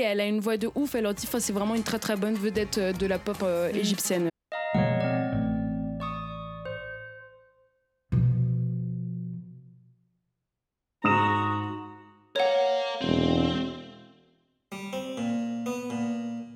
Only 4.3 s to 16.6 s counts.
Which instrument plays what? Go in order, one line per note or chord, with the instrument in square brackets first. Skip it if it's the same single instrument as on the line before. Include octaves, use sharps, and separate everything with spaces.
[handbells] D#5 F5 A#5
[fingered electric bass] B2 F3 G#3 [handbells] C#5 D#5 F#5
[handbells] C4 D5
[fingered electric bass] A1
[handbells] D5 C#6 D#6
C5
[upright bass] B2 F3
[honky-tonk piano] G#2 D#6 E7 [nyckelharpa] F#4 A#5
[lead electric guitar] A#4 F5 [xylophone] C#5 F#5
[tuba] E1 [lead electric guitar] C4
[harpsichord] G3
C4
A#2
B3
A#2